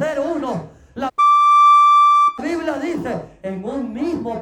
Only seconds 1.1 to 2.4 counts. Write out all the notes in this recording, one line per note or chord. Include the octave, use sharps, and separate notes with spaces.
D6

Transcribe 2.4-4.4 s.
Biblia dice, en un mismo